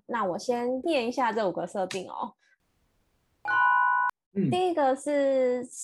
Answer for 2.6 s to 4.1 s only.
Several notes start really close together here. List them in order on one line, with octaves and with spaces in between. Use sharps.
G#5 F#6 C6 B5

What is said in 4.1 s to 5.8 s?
嗯，第一个是